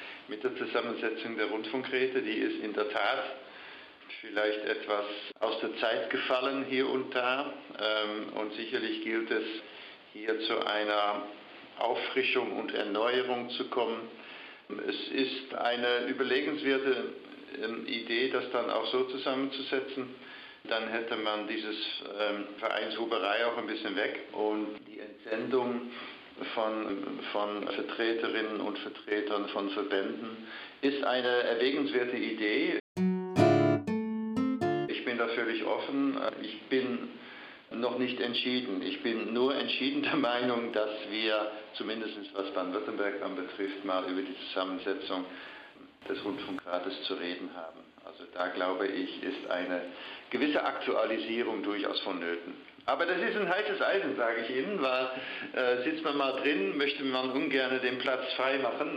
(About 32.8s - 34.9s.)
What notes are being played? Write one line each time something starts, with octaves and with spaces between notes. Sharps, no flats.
F#3
A2 D3 G#3 D4 E4 F4
A3
C4
D3 F4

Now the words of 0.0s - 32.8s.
mit der Zusammensetzung der Rundfunkräte. Die ist in der Tat vielleicht etwas aus der Zeit gefallen hier und da. Ähm, und sicherlich gilt es hier zu einer Auffrischung und Erneuerung zu kommen. Es ist eine überlegenswerte ähm, Idee, das dann auch so zusammenzusetzen. Dann hätte man dieses ähm, Vereinshuberei auch ein bisschen weg und die Entsendung von, von Vertreterinnen und Vertretern von Verbänden ist eine erwägenswerte Idee.